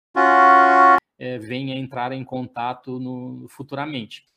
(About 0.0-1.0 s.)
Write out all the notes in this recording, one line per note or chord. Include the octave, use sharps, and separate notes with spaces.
C#4 F4 F#4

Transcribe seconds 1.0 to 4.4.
é, venha entrar em contato no, futuramente.